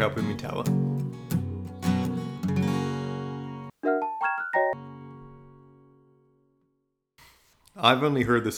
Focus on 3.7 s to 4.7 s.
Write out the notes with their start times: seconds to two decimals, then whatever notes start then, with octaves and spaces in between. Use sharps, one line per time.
3.83 D4 F#4 A#4 E5 F#5 F6
4.02 A5
4.21 G5 A#5 C#6 F6 G#6 E7
4.38 F6 F#6
4.53 F#4 C#5 D#5 G5 A#5 A#6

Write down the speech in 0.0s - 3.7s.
helping me tell it.